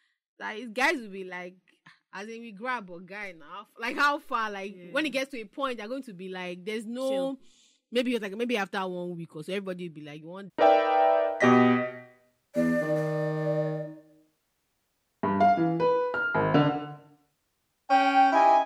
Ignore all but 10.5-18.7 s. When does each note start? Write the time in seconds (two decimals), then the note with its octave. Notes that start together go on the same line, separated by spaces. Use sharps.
10.58 D#4 A#4 B4 D5 E5 G5
11.40 B2 G4 D#5 A#6 B6
12.55 E2 D5
12.81 D#3
12.96 D5
15.23 G2
15.40 F5
15.57 E3
15.80 B4
16.14 F6
16.34 G#1
16.54 D3
17.90 C#4 G5
18.33 C#4 D#4 E4 G4 D#5 G#5